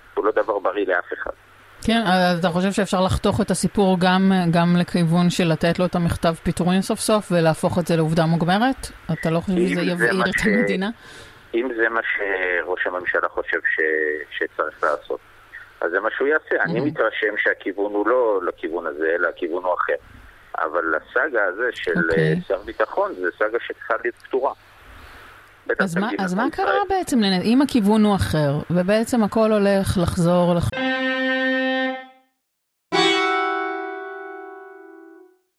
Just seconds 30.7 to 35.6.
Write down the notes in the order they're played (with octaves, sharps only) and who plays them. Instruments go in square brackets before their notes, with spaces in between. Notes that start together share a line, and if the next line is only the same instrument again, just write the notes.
[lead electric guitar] C5 G5
[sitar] E4 F#4 G4